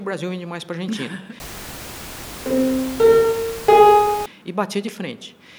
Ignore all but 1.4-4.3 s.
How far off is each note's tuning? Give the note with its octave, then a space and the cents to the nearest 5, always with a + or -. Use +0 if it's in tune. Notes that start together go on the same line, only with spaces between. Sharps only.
C4 -5
A#4 -40
G#4 +0